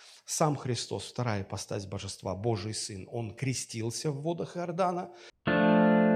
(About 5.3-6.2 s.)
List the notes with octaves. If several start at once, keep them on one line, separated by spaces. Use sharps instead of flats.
F3 A3 D4